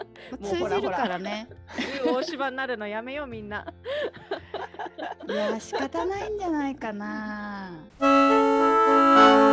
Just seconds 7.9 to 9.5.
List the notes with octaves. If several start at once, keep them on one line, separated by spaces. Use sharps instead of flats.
C#4 E5
A4
E4
C#4
A3 F#5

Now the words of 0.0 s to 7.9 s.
通じるからね。大芝になるのやめようみんな。いや仕方ないんじゃないかな。